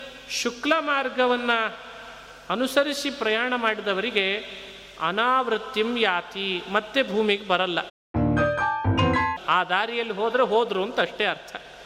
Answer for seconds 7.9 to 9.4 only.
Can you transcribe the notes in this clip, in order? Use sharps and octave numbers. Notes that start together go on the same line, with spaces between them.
D#2 A#2 D4
D5 D#6 G6
G#5 A5 D6 G6
G#1 A2
E2 B3 C4 C6 D#7 F7
A5 C6 G#6 B6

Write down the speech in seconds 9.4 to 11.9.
ಆ ದಾರಿಯಲ್ಲಿ ಹೋದರೆ ಹೋದರು ಅಂತ ಅಷ್ಟೇ ಅರ್ಥ.